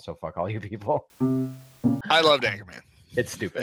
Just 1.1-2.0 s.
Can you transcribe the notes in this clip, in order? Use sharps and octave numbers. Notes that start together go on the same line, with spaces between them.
C3
A#2 C#3